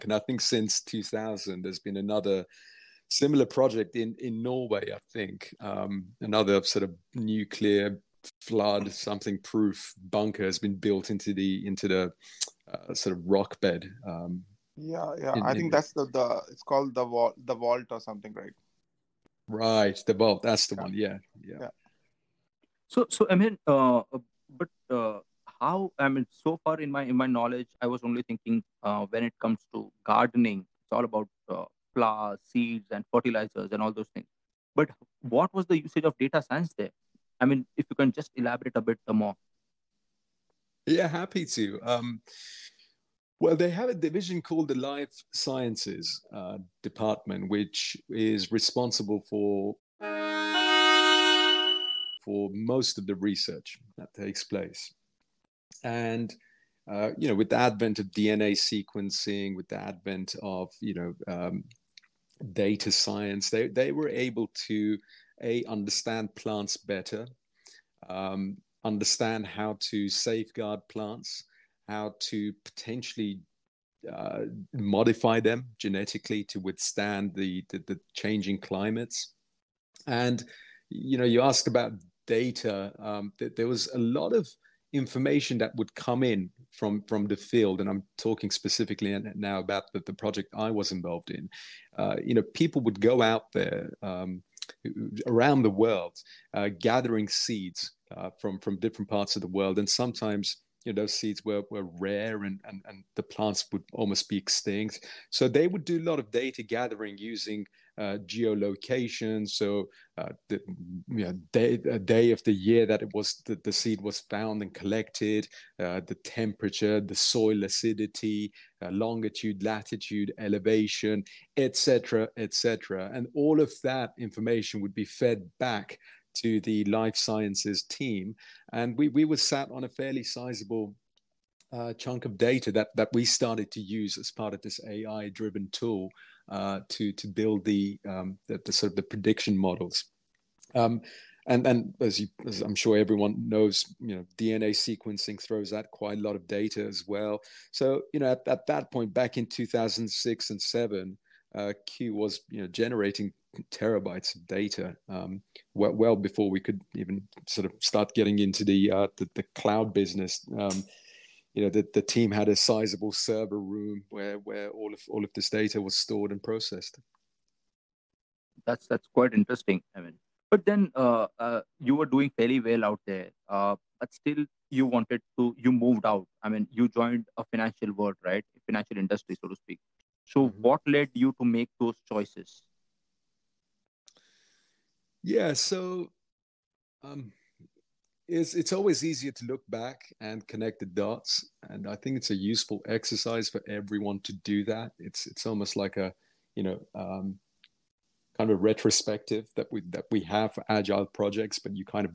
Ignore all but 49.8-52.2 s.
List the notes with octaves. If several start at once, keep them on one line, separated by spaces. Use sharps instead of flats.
G#3 D#4
F#4 F#7